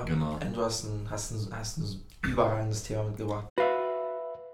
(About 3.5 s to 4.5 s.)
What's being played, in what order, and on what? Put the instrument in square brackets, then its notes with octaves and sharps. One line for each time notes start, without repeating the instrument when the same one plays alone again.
[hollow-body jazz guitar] F#4 F5 [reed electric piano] B4 E5